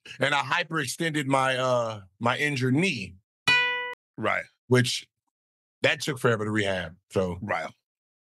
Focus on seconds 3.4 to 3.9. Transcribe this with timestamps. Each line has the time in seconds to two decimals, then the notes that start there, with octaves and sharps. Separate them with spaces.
3.48 B4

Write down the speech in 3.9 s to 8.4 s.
right. which that took forever to rehab. So Right.